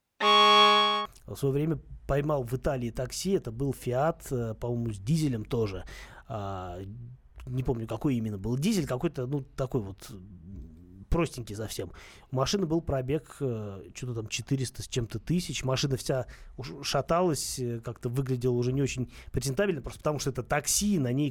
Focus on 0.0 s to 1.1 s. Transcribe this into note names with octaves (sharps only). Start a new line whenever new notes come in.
G#3 C#6